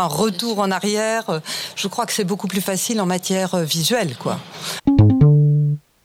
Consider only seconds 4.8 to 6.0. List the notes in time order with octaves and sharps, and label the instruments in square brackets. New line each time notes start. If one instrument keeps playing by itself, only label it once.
[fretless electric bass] C#4
G#2
C4
D3